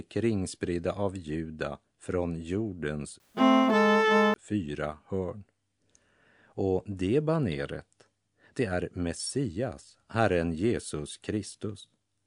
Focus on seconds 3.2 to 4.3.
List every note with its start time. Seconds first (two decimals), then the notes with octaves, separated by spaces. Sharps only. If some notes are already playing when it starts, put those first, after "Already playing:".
3.37 A3 C4
3.68 A3
3.72 G#3 A4
4.08 G#3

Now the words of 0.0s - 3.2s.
kringspridda av Juda från jordens